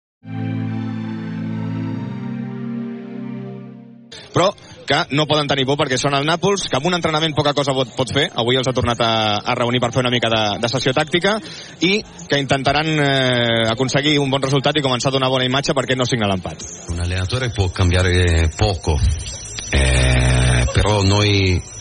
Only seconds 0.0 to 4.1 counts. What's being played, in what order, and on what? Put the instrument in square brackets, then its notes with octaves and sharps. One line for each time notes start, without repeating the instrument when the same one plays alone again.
[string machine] A2 E3 A3 C4 G5
A5
A#5
C3 G3 A#3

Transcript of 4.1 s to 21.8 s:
però que no poden tenir por perquè són al Nàpols, que amb un entrenament poca cosa pot, pot fer, avui els ha tornat a, a reunir per fer una mica de, de sessió tàctica i que intentaran eh, aconseguir un bon resultat i començar a donar bona imatge perquè no signa l'empat. Un allenatore può cambiare poco, eh, però noi